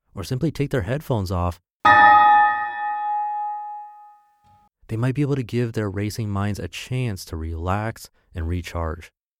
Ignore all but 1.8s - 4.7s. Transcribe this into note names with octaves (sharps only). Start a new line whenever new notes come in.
G#5 D#6 A6 A#6